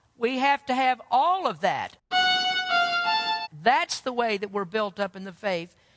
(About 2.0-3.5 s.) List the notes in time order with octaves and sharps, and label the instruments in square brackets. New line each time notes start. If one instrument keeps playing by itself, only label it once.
[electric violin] F#5
F5
A5